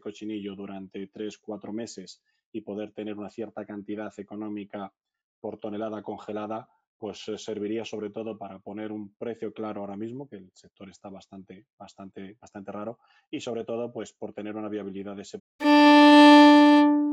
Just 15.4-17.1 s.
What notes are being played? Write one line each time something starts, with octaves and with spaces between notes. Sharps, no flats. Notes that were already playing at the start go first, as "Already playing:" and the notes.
D4